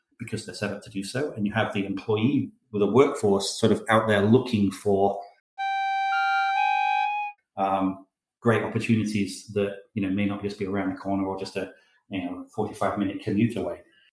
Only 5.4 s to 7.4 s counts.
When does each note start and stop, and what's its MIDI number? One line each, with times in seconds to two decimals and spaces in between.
5.59 7.04 79
6.11 6.47 89
6.54 7.27 80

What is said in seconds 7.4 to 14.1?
um, great opportunities that you know may not just be around the corner or just a you know 45 minute commute away.